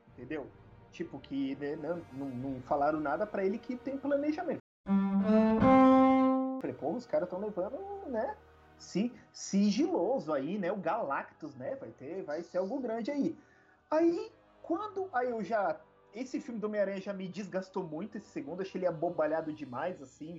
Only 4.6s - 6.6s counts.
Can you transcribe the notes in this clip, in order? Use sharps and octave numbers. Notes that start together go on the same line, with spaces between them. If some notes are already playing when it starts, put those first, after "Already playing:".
G3
A3
C4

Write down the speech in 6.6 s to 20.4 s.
Falei, pô, os caras estão levando, né? Si, sigiloso aí, né? O Galactus, né? Vai ter, vai ser algo grande aí. Aí, quando. Aí eu já. Esse filme do Homem-Aranha já me desgastou muito esse segundo, achei ele abobalhado demais, assim,